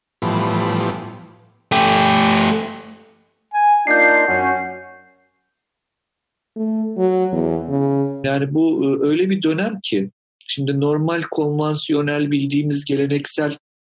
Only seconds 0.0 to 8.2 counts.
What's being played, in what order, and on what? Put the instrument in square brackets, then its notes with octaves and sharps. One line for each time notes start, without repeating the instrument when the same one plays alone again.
[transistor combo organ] A2 E3 F3 G3 B3
[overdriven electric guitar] A3 G4
[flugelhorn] G#5
[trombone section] A#3 D#4 F4 [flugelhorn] D4 [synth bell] G6 C7
[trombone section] F#2 C#4 [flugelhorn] F#4
[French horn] A3
F#3
E2
C#3